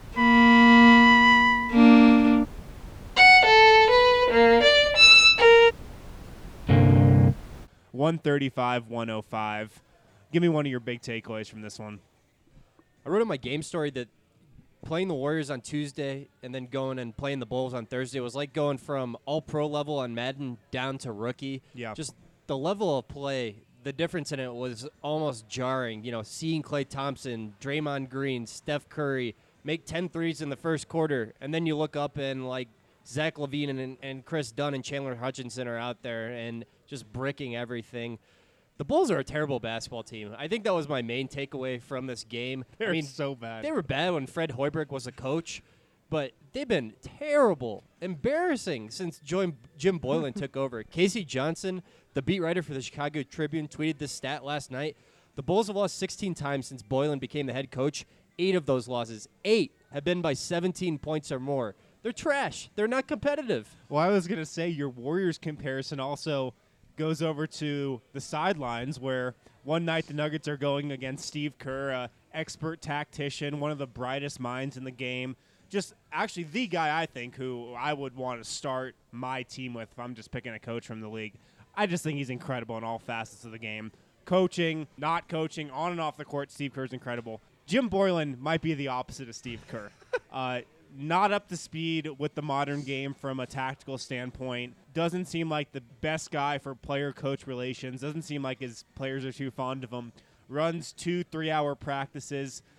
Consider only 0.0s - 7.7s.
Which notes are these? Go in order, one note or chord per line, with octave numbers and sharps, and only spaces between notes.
A#3 B5
A#3 D4
F#5
A4
B4
A#3
D5
E6
A#4
C2 G2 D3 A#3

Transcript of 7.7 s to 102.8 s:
135 105. Give me one of your big takeaways from this one. I wrote in my game story that playing the Warriors on Tuesday and then going and playing the Bulls on Thursday was like going from all pro level on Madden down to rookie. Yeah. Just the level of play, the difference in it was almost jarring. You know, seeing Klay Thompson, Draymond Green, Steph Curry make 10 threes in the first quarter, and then you look up and like Zach LaVine and, and Kris Dunn and Chandler Hutchison are out there and just bricking everything. The Bulls are a terrible basketball team. I think that was my main takeaway from this game. They're I mean, so bad. They were bad when Fred Hoiberg was a coach, but they've been terrible, embarrassing since Jim, Jim Boylan took over. K.C. Johnson, the beat writer for the Chicago Tribune, tweeted this stat last night. The Bulls have lost 16 times since Boylan became the head coach. Eight of those losses, eight, have been by 17 points or more. They're trash. They're not competitive. Well, I was going to say your Warriors comparison also goes over to the sidelines where one night the Nuggets are going against Steve Kerr, a expert tactician, one of the brightest minds in the game. Just actually the guy I think who I would want to start my team with if I'm just picking a coach from the league. I just think he's incredible in all facets of the game. Coaching, not coaching, on and off the court, Steve Kerr's incredible. Jim Boylan might be the opposite of Steve Kerr. uh, not up to speed with the modern game from a tactical standpoint. Doesn't seem like the best guy for player coach relations. Doesn't seem like his players are too fond of him. Runs two, three hour practices.